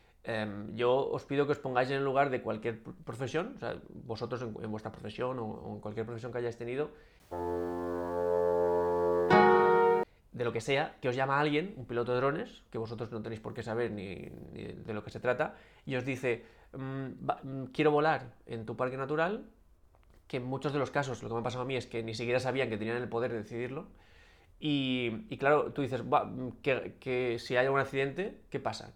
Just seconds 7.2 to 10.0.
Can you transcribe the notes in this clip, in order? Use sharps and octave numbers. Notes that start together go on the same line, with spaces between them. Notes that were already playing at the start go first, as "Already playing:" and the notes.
F2
G#3 F#4 A#4